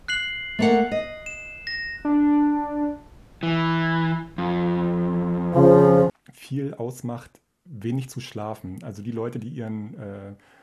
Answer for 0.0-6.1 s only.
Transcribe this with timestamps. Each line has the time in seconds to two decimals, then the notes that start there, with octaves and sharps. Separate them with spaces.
0.08 F#6 C7 F#7
0.59 A3 A#3 F#5
0.91 D#5
1.26 E7
1.67 A#6
2.05 D4
3.43 E3
4.38 F2
5.54 C#3 F3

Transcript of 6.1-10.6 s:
viel ausmacht, wenig zu schlafen. Also die Leute, die ihren äh,